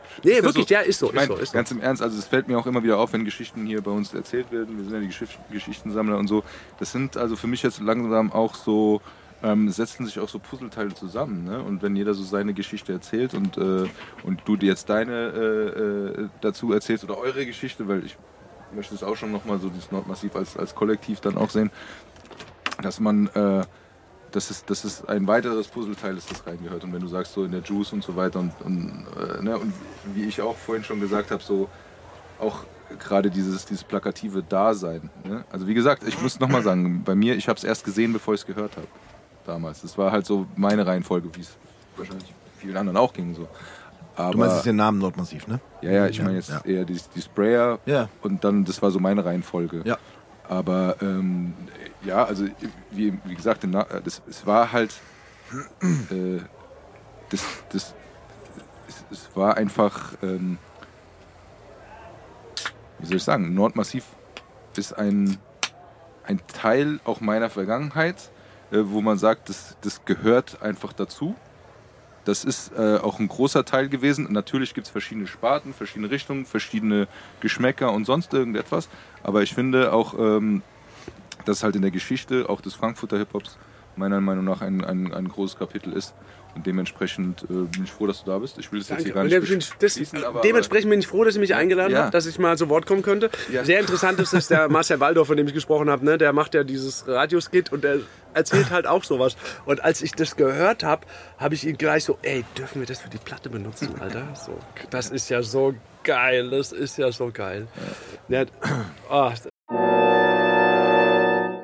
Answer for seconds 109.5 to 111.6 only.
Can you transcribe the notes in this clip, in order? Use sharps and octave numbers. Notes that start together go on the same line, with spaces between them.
A#2 F#3 A#3 B3 D#4 A5